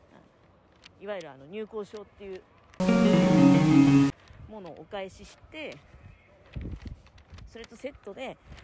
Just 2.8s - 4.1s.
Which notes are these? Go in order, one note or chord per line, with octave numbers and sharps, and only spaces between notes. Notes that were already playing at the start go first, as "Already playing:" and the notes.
Already playing: F#3
A#3
G#3
E3
D#3
C#3
D#3
C#3
C#3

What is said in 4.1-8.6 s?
ものをお返ししてそれとセットで